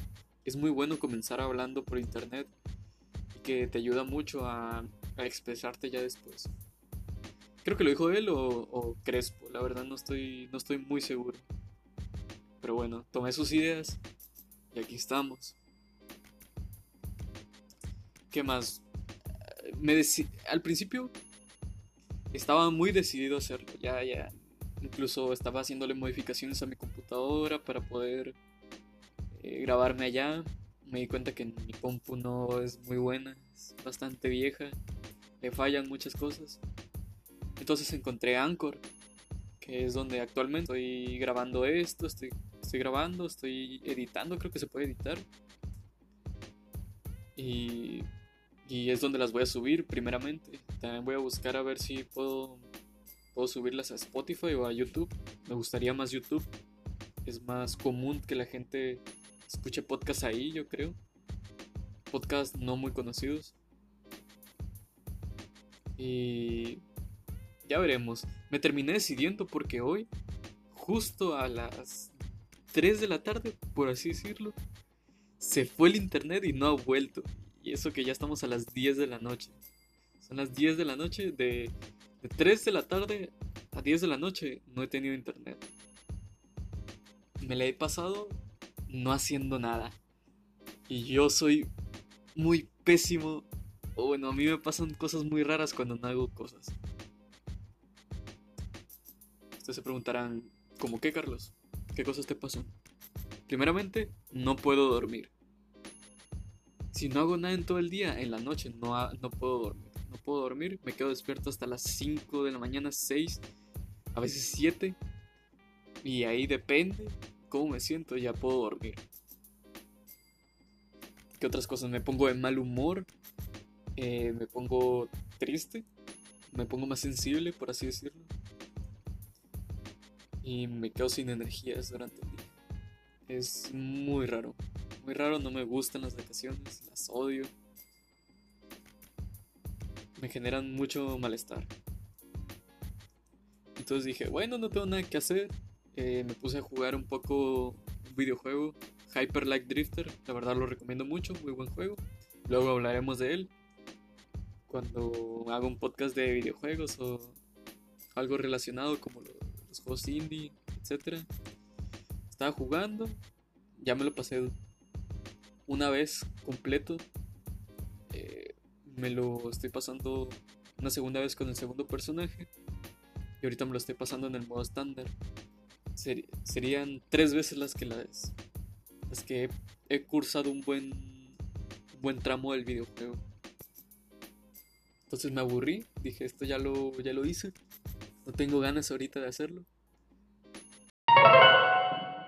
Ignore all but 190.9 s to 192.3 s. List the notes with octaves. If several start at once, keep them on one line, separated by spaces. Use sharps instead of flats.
A#5
C#5
E5
C5
F#5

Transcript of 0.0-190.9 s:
es muy bueno comenzar hablando por internet y que te ayuda mucho a, expresarte ya después. Creo que lo dijo él o, Crespo, la verdad no estoy, no estoy muy seguro. Pero bueno, tomé sus ideas y aquí estamos. ¿Qué más? Me al principio estaba muy decidido a hacerlo, ya, ya. Incluso estaba haciéndole modificaciones a mi computadora para poder eh, grabarme allá. Me di cuenta que mi compu no es muy buena, es bastante vieja, le fallan muchas cosas. Entonces encontré Anchor, que es donde actualmente estoy grabando esto, estoy, estoy grabando, estoy editando, creo que se puede editar. Y, y es donde las voy a subir primeramente. También voy a buscar a ver si puedo, puedo subirlas a Spotify o a YouTube. Me gustaría más YouTube. Es más común que la gente escuche podcast ahí, yo creo. podcasts no muy conocidos. Y ya veremos. Me terminé decidiendo porque hoy, justo a las 3 de la tarde, por así decirlo, se fue el internet y no ha vuelto. Y eso que ya estamos a las 10 de la noche. Son las 10 de la noche, de, de 3 de la tarde a 10 de la noche no he tenido internet. Me la he pasado no haciendo nada. Y yo soy muy pésimo. O bueno, a mí me pasan cosas muy raras cuando no hago cosas. Ustedes se preguntarán, ¿cómo qué, Carlos? ¿Qué cosas te pasan? Primeramente, no puedo dormir. Si no hago nada en todo el día, en la noche no, no puedo dormir. No puedo dormir, me quedo despierto hasta las 5 de la mañana, 6, a veces 7. Y ahí depende cómo me siento, ya puedo dormir. ¿Qué otras cosas? Me pongo de mal humor, eh, me pongo triste, me pongo más sensible, por así decirlo. Y me quedo sin energías durante el día. Es muy raro. Muy raro, no me gustan las vacaciones, las odio. Me generan mucho malestar. Entonces dije, bueno, no tengo nada que hacer. Eh, me puse a jugar un poco un videojuego, Hyper Light Drifter. La verdad lo recomiendo mucho, muy buen juego. Luego hablaremos de él cuando haga un podcast de videojuegos o algo relacionado como los juegos indie, etc. Estaba jugando, ya me lo pasé una vez completo. Eh, me lo estoy pasando una segunda vez con el segundo personaje. Y ahorita me lo estoy pasando en el modo estándar. Serían tres veces las que las, las que he, cursado un buen, un buen tramo del videojuego. Entonces me aburrí, dije, esto ya lo, ya lo hice, no tengo ganas ahorita de hacerlo.